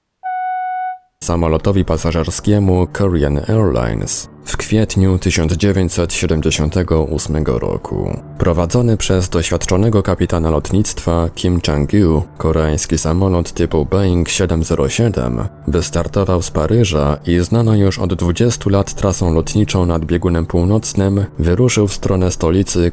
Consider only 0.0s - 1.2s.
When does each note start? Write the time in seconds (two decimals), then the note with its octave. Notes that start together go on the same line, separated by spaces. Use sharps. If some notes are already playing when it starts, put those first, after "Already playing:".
0.25 F#5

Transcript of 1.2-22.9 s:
samolotowi pasażerskiemu Korean Airlines w kwietniu 1978 roku. Prowadzony przez doświadczonego kapitana lotnictwa Kim Chang-yu, koreański samolot typu Boeing 707 wystartował z Paryża i znano już od 20 lat trasą lotniczą nad biegunem północnym, wyruszył w stronę stolicy